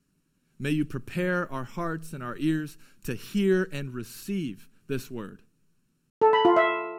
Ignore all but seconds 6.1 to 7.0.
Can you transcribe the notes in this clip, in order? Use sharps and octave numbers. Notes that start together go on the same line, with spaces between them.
A4
B5
F4
E5